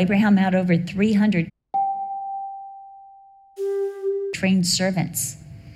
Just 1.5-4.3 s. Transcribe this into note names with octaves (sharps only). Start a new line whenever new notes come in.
G5
G4